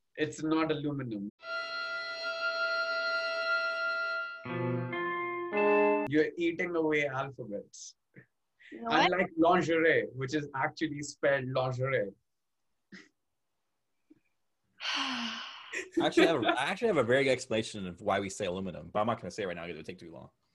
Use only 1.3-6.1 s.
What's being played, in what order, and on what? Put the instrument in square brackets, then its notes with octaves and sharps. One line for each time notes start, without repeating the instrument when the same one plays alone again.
[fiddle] E5 F6
[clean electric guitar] B2 F3
F4
[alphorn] G#3 [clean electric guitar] D4 A5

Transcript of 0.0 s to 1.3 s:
It's not aluminum.